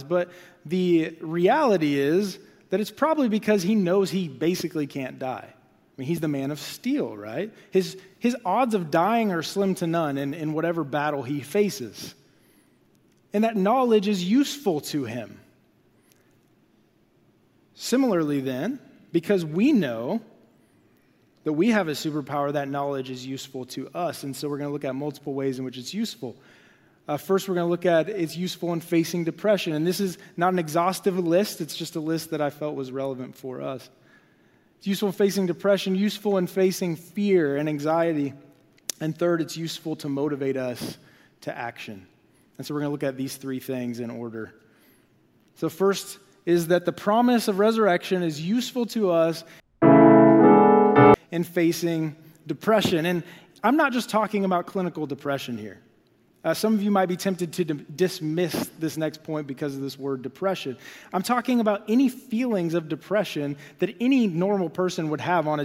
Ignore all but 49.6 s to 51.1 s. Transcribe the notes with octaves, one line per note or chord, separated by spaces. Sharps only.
C#3 E3 A3 E4
G#3 B3 D4 A4
B2 G#3 B3 D4 A4